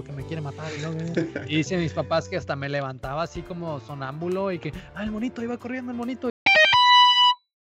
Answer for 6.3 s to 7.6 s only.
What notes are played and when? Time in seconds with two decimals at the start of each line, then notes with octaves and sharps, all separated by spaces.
6.47 G5
6.56 D#5
6.65 G5
6.74 B5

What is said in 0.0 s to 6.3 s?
que me quiere matar. Y, y dicen mis papás que hasta me levantaba así como sonámbulo y que, ah, el monito iba corriendo, el monito.